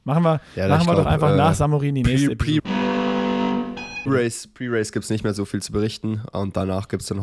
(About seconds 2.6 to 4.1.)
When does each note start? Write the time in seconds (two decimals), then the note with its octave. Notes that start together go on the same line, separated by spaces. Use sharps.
2.66 G3 B3
3.77 G#5